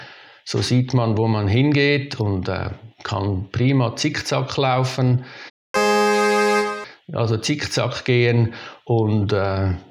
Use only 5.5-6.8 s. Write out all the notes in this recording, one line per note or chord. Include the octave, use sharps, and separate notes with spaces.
G#3 G#4 C5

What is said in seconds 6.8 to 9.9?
also zickzack gehen und, äh,